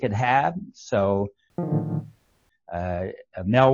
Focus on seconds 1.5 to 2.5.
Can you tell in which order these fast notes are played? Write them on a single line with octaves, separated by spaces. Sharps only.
F3 D#3 D3 A2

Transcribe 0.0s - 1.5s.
could have. So